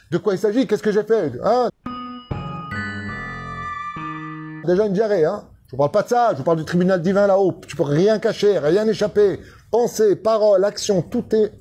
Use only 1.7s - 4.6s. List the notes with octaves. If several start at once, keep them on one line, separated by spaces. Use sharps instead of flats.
B3 D#6
C#3 E3 F#3 G#5
G2 G#3 F#6 A6 B6
F1 D6
D#3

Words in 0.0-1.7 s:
De quoi il s'agit? Qu'est-ce que j'ai fait? Hein?